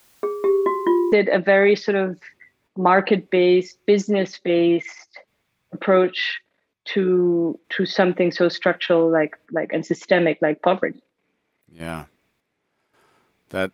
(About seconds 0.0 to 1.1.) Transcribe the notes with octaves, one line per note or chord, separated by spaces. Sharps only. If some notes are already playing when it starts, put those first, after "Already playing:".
G#4
G4
F#4
F4